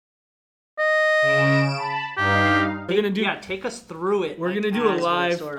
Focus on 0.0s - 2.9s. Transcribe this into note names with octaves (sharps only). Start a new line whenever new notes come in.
D#5
C#3 D7 E7
A5 B5
G2 D#4 G4 F5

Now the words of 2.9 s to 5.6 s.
Take- gonna do Yeah, take us through it. we're like, gonna do a live Sort